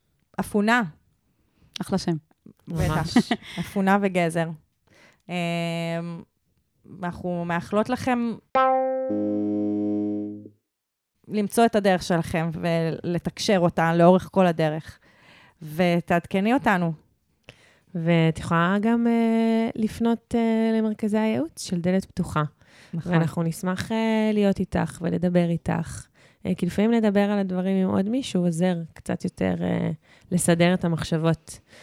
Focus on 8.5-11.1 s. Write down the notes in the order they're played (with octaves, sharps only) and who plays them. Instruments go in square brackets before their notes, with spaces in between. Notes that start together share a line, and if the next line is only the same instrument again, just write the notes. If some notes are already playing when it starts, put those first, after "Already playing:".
[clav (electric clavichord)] C4
[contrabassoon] G#2